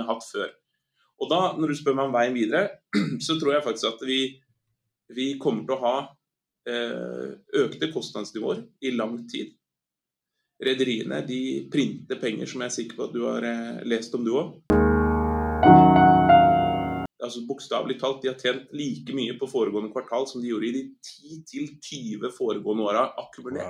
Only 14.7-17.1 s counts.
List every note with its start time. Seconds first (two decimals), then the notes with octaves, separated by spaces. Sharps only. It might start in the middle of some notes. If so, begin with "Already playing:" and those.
Already playing: D#2 D#3 G#3
15.63 F#2 D#3 F#3 F#5
15.96 F#5
16.29 F5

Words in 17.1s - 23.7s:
Altså Bokstavelig talt, de har tjent like mye på foregående kvartal som de gjorde i de 10-20 foregående åra akkumulert.